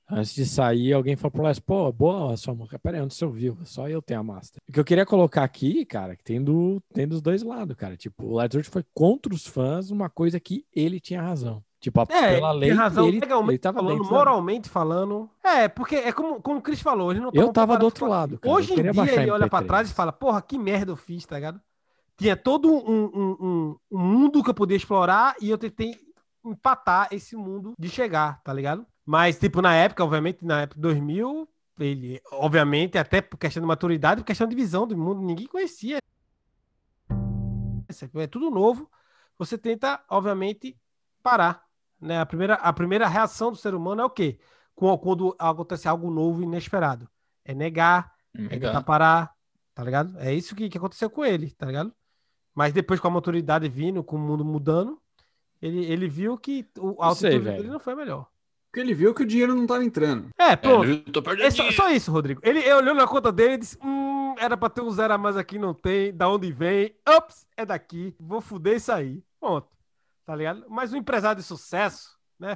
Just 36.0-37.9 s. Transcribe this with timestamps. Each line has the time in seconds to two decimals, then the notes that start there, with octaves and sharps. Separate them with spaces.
37.10 F#1 A#2 G3